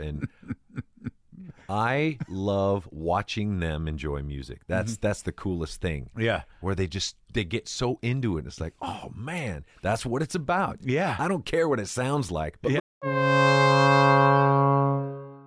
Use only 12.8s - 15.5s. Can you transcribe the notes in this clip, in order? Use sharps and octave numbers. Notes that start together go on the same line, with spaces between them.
C#3 C5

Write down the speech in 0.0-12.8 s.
And I love watching them enjoy music. That's that's the coolest thing. Mm-hmm. Yeah. Where they just they get so into it. It's like, oh man, that's what it's about. Yeah. I don't care what it sounds like, but Yeah.